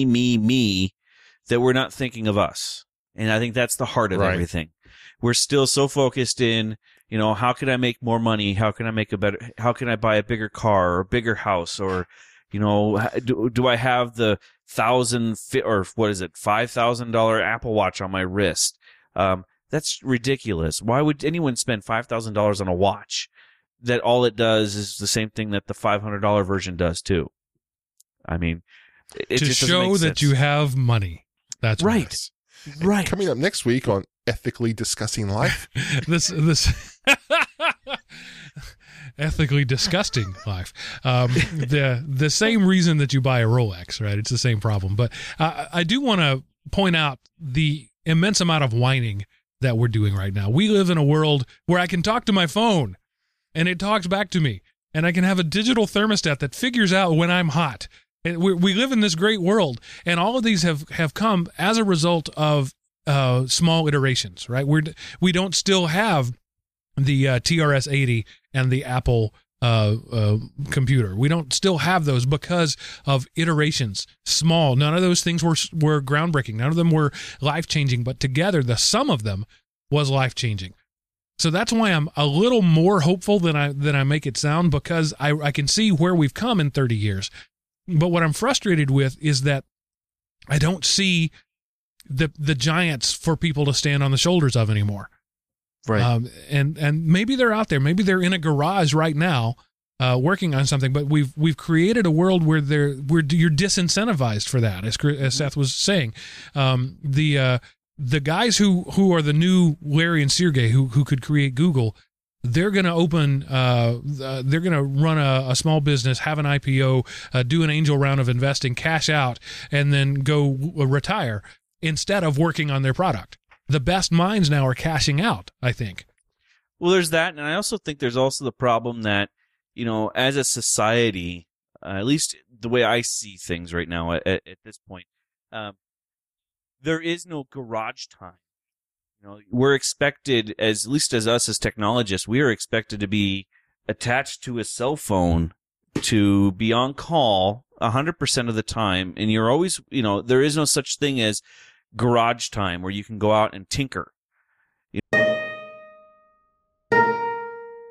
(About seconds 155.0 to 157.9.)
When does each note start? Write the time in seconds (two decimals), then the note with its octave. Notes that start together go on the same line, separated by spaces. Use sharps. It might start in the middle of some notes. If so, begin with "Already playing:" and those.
155.13 D#5
156.92 A#4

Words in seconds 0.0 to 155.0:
me, me that we're not thinking of us. And I think that's the heart of Right. everything. We're still so focused in, you know, how can I make more money? How can I make a better, how can I buy a bigger car or a bigger house or, you know, do, do I have the thousand fi- or what is it, five thousand dollar Apple Watch on my wrist? Um, that's ridiculous. Why would anyone spend five thousand dollars on a watch that all it does is the same thing that the five hundred dollar version does too? I mean, it, to just show that sense. you have money. That's Right. Right. Coming up next week on Ethically Discussing Life. this this ethically disgusting life. Um, the the same reason that you buy a Rolex, right? It's the same problem. But uh, I do want to point out the immense amount of whining that we're doing right now. We live in a world where I can talk to my phone, and it talks back to me, and I can have a digital thermostat that figures out when I'm hot. And we, we live in this great world, and all of these have have come as a result of uh, small iterations, right? We're we don't still have the uh, TRS 80 and the Apple uh, uh, computer. We don't still have those because of iterations, small. None of those things were were groundbreaking. None of them were life changing. But together, the sum of them was life changing. So that's why I'm a little more hopeful than I than I make it sound because I I can see where we've come in 30 years. But what I'm frustrated with is that I don't see the the giants for people to stand on the shoulders of anymore. Right. Um, and and maybe they're out there. Maybe they're in a garage right now, uh, working on something. But we've we've created a world where they're where you're disincentivized for that, as, as Seth was saying. Um, the uh, the guys who who are the new Larry and Sergey who who could create Google. They're going to open. Uh, uh, they're going to run a, a small business, have an IPO, uh, do an angel round of investing, cash out, and then go uh, retire instead of working on their product the best minds now are cashing out. I think. Well, there's that, and I also think there's also the problem that you know, as a society, uh, at least the way I see things right now at, at this point, um, there is no garage time. Know, we're expected, as at least as us as technologists, we are expected to be attached to a cell phone to be on call 100% of the time, and you're always, you know, there is no such thing as garage time where you can go out and tinker. You